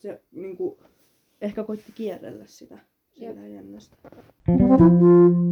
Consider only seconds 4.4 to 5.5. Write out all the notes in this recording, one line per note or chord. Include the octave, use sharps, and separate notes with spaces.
F3
C4
G3 B3
C4
F3 E4
F4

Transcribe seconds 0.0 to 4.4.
Se niinku, ehkä koitti kierrellä sitä sillä jännästä.